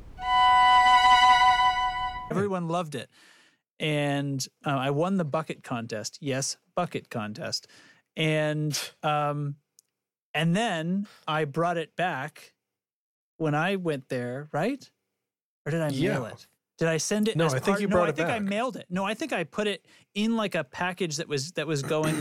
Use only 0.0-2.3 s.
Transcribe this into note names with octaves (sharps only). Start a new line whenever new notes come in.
F#5 B5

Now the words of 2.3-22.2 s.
everyone loved it. And uh, I won the bucket contest. Yes, bucket contest, and um, and then I brought it back when I went there, right? Or did I mail Yeah. it? Did I send it? No, I think you no, brought I it think I mailed it. No, I think I put it in like a package that was that was going